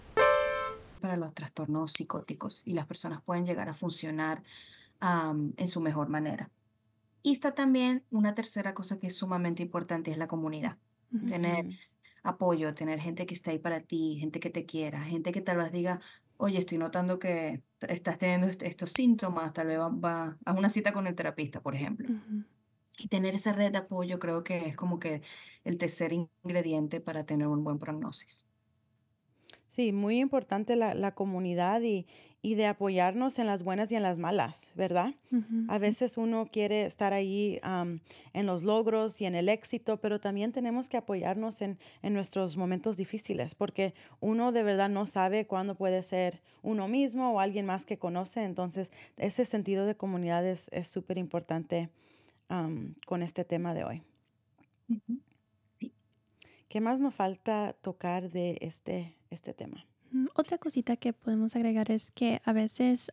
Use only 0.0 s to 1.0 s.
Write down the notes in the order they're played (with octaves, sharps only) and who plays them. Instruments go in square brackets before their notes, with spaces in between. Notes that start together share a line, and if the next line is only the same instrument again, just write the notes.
[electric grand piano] A4 C5 D5